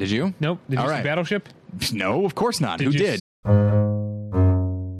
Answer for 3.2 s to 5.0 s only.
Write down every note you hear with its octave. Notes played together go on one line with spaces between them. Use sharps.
G#2
F#2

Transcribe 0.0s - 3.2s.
Did you? nope did you All see right. Battleship No, of course not. did Who you did?